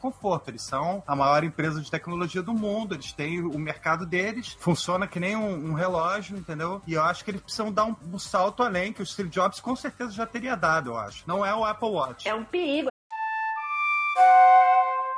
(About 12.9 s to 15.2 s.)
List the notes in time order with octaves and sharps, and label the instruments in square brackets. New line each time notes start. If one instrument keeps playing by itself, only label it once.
[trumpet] A5
D6
[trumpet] C5 [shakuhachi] F#5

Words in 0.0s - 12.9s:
conforto, eles são a maior empresa de tecnologia do mundo, eles têm o mercado deles, funciona que nem um, um relógio, entendeu? E eu acho que eles precisam dar um, um salto além, que o Steve Jobs com certeza já teria dado, eu acho. Não é o Apple Watch. É um perigo